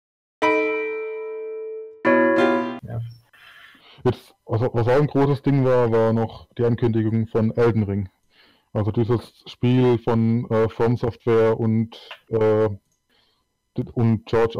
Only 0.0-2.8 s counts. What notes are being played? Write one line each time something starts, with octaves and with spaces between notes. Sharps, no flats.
D#4 A4 B5 D7
B2 E4 F#4 C#5
B2 F4 G4